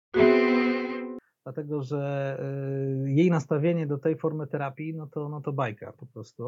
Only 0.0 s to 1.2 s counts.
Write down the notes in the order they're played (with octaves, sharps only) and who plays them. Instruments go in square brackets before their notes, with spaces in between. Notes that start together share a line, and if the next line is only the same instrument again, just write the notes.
[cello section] B3 C4 [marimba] F#4 G#4 E5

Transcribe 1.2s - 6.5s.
dlatego że y, jej nastawienie do tej formy terapii, no to, no to bajka po prostu.